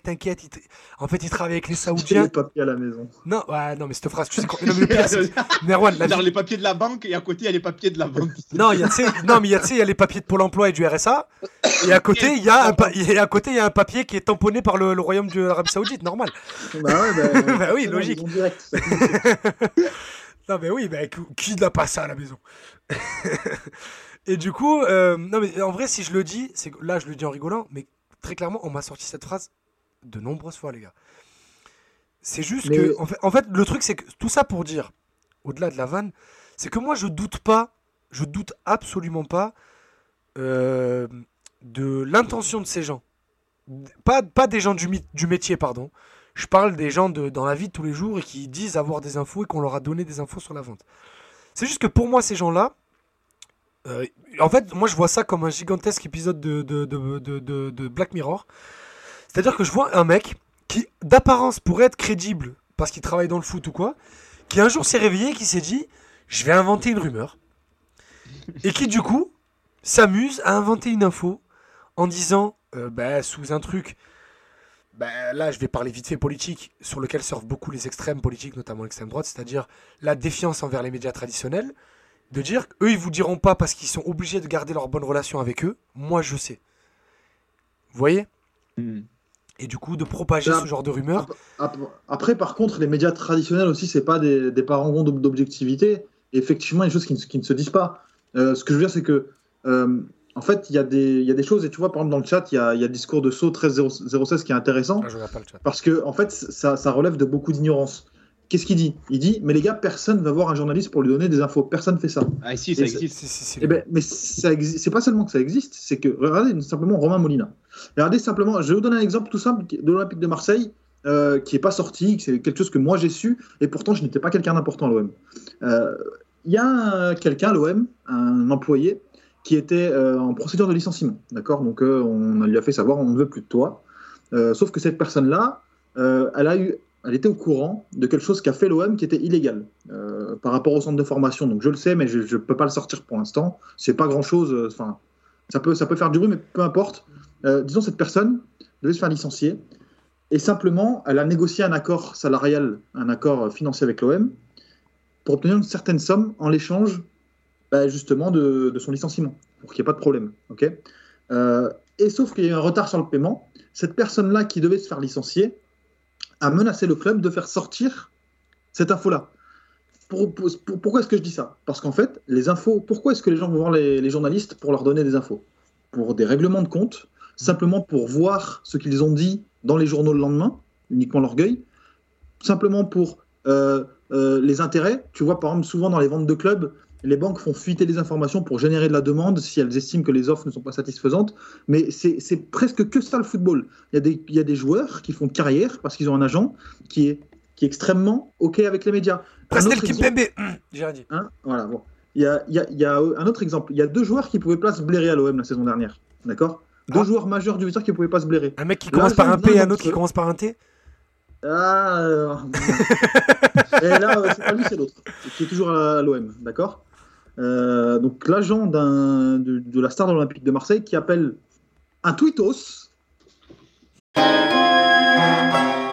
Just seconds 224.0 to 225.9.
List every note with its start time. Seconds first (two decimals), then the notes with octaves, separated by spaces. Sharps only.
224.16 D3 G#3 C4 D#4 E4 G#6
224.50 C4 F4
225.16 B2 E3
225.51 C3 C#5 E5